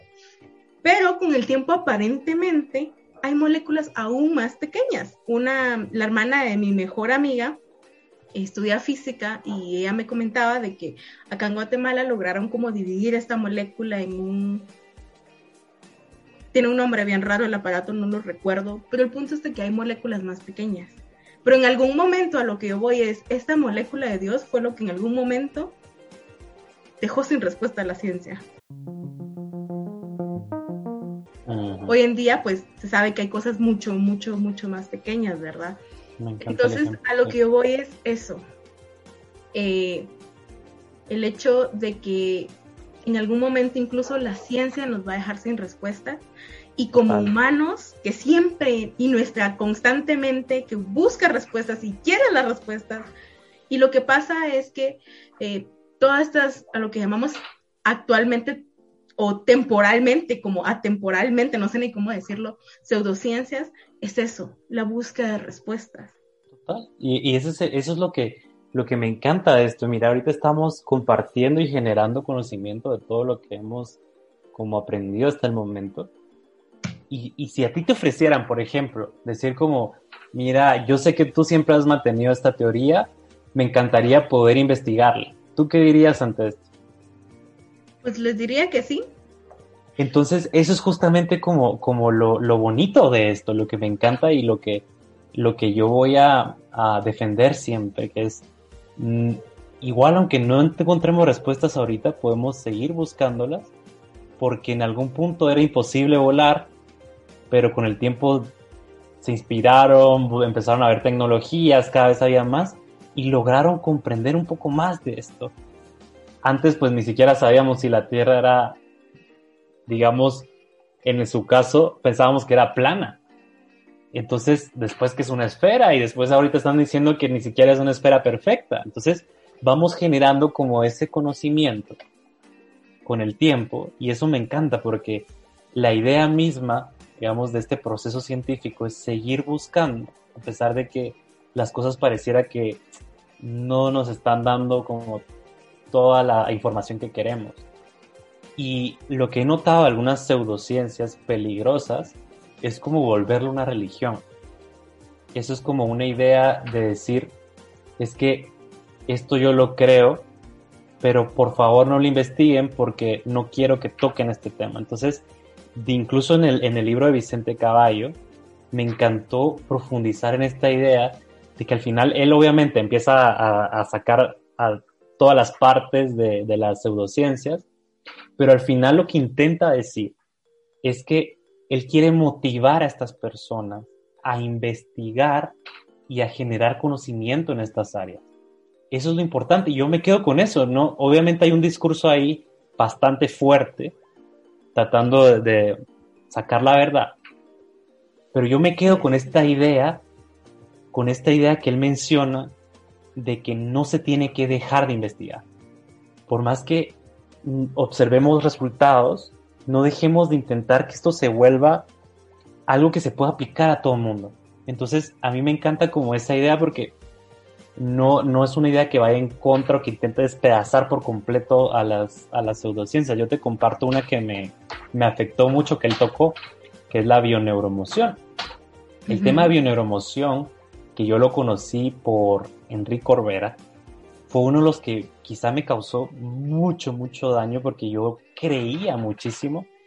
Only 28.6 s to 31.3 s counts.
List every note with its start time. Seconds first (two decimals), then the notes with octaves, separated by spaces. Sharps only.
28.70 C#3
28.87 F3
29.04 C#3
29.20 F3
29.37 F3
29.53 F3
29.69 F3
29.86 G#3
30.03 F3
30.19 F3
30.36 G#2
30.52 D#4
30.69 F3
30.86 A#3
31.02 F3